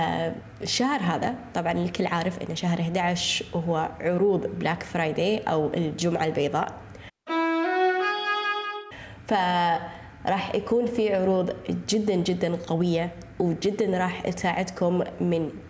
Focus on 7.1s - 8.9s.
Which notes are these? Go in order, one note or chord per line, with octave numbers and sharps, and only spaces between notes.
E4
F#4
G#4